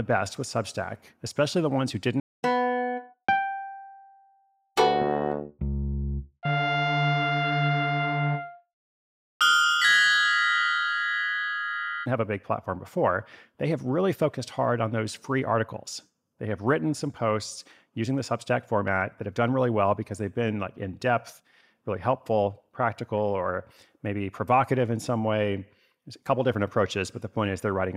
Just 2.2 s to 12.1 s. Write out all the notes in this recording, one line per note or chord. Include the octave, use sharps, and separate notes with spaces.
B3
G5
D2 F#4 G4 A4 B4
C#2
D3 F5
D#6 F6 F#6 G7
G#6 A#6 B6 F#7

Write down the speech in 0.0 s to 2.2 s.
best with Substack, especially the ones who didn't